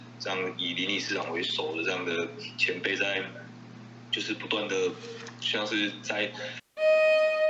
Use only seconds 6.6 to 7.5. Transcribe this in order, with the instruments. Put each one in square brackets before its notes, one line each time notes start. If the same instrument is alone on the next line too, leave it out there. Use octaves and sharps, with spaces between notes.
[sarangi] D#5